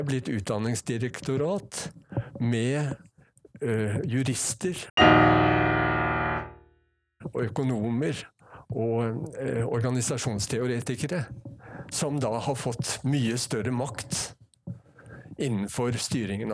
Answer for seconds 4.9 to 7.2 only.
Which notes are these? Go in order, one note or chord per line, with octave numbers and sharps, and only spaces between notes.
A#1 D#2 D#4 F#4 D#5 F7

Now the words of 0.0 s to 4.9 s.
er blitt utdanningsdirektorat med eh, jurister